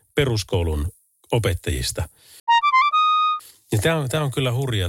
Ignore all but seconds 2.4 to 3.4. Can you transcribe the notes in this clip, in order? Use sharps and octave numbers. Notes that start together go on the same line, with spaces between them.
A#5
D6
C6
D6
D#6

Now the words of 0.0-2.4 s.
peruskoulun opettajista.